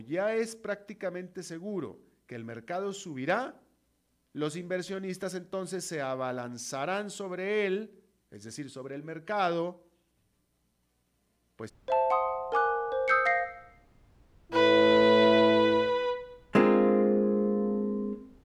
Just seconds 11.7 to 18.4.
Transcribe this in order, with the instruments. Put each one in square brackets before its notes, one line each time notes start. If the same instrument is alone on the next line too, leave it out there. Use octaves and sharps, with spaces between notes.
[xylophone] C5 E5 A5
F#5 C6 D#6
A#4 G#5 D6 F#6
C5
D#6 E6 G6 C7 C#7
F5 A#6 C7
[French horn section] A2 E4 [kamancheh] B4
[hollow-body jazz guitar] G#3 A#3 C4 D4 F4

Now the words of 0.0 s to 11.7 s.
ya es prácticamente seguro que el mercado subirá, los inversionistas entonces se abalanzarán sobre él, es decir, sobre el mercado, pues